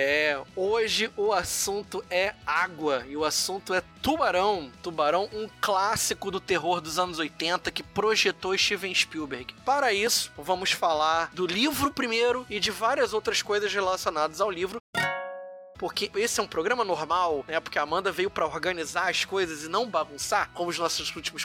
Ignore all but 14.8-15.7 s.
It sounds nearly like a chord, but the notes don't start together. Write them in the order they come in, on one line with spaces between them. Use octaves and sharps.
F5 A#5 F#5 C#5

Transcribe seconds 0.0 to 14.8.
É, hoje o assunto é água e o assunto é Tubarão. Tubarão, um clássico do terror dos anos 80 que projetou Steven Spielberg. Para isso, vamos falar do livro primeiro e de várias outras coisas relacionadas ao livro,